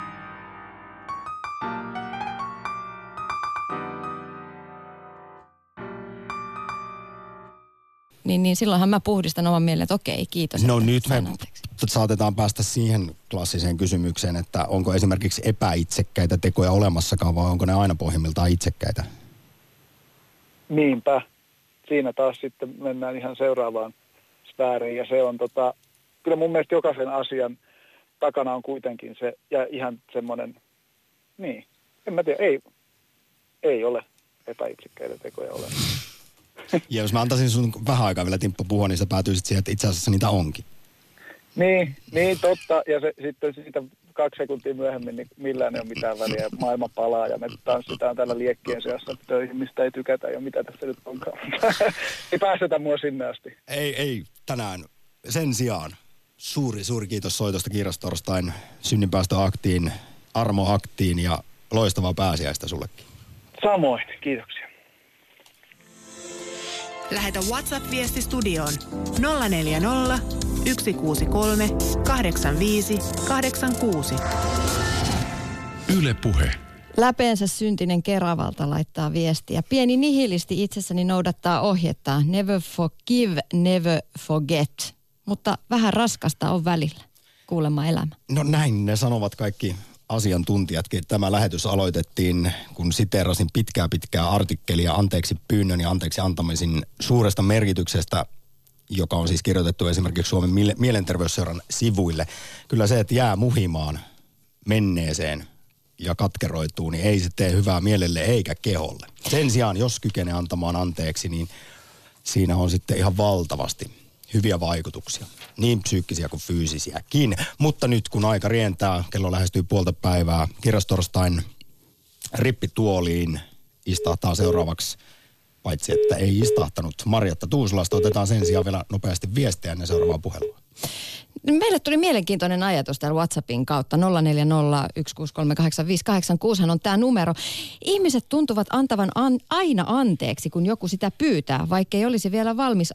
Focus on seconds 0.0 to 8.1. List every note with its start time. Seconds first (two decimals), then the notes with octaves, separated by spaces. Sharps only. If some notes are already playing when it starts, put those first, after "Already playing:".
Already playing: A1 G2 D#3 D#6
1.09 C#6
1.26 D#6
1.44 D6
1.61 B1 A#2 G3 A#3 A5
1.95 F#5
2.13 G5
2.21 G#5
2.27 G5
2.39 C#6
2.65 D6
3.17 D#6
3.30 D6
3.43 D6
3.56 D6
3.69 F2 D3 G3 B3 D#4 D#6
4.04 D#6
5.77 B1 A#2 G3
6.30 D6
6.56 D#6
6.69 D6